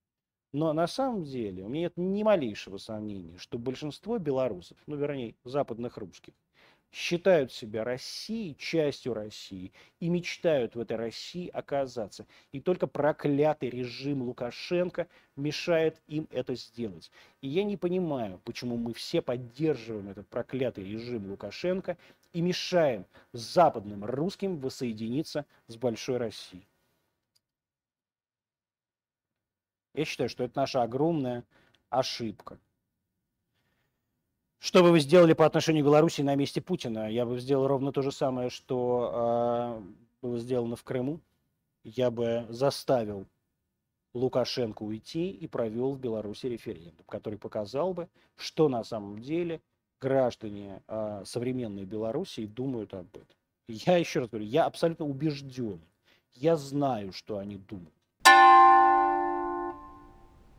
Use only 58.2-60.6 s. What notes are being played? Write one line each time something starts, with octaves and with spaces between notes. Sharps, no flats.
D4 F4 G5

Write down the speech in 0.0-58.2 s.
Но на самом деле у меня нет ни малейшего сомнения, что большинство белорусов, ну вернее западных русских, считают себя Россией, частью России и мечтают в этой России оказаться. И только проклятый режим Лукашенко мешает им это сделать. И я не понимаю, почему мы все поддерживаем этот проклятый режим Лукашенко и мешаем западным русским воссоединиться с большой Россией. Я считаю, что это наша огромная ошибка. Что бы вы сделали по отношению к Беларуси на месте Путина? Я бы сделал ровно то же самое, что э, было сделано в Крыму. Я бы заставил Лукашенко уйти и провел в Беларуси референдум, который показал бы, что на самом деле граждане э, современной Беларуси думают об этом. Я еще раз говорю, я абсолютно убежден. Я знаю, что они думают.